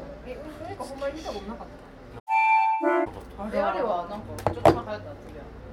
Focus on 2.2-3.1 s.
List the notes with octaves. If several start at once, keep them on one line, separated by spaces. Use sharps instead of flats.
G5 A5
D4 E4 F4